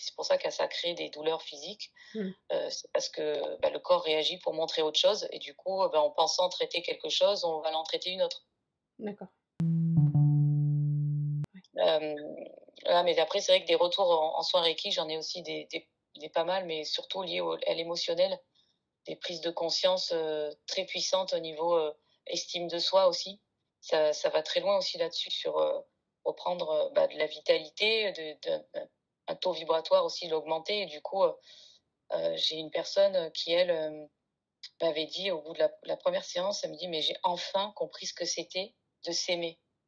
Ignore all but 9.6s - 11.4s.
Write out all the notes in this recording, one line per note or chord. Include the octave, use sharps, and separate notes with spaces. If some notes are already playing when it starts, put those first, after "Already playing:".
Already playing: E3
D3
D3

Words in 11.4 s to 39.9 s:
Mais après, c'est vrai que des retours en, soins Reiki, j'en ai aussi des, des, des, pas mal, mais surtout liés à l'émotionnel des prises de conscience euh, très puissantes au niveau euh, estime de soi aussi. Ça, ça va très loin aussi là-dessus sur euh, reprendre bah, de la vitalité, de, de, un taux vibratoire aussi l'augmenter. Et du coup, j'ai une personne qui, elle, m'avait dit au bout de la, la, première séance, elle me dit, mais j'ai enfin compris ce que c'était de s'aimer.